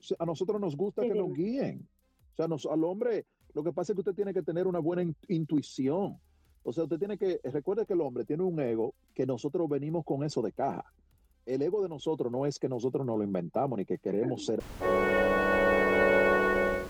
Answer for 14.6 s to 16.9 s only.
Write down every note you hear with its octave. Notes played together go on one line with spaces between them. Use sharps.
F#2 A2 D3 E3 G3 F#4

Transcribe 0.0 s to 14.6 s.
a nosotros nos gusta Sí, que nos guíen. O sea, nos- al hombre, lo que pasa es que usted tiene que tener una buena in- intuición. O sea, usted tiene que, recuerde que el hombre tiene un ego que nosotros venimos con eso de caja. El ego de nosotros no es que nosotros no lo inventamos ni que queremos ser